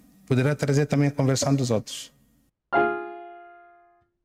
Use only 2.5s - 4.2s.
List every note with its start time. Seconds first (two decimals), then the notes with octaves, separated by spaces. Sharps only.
2.73 F4 G#4 F5 F6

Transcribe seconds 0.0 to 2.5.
poderá trazer também a conversão dos outros.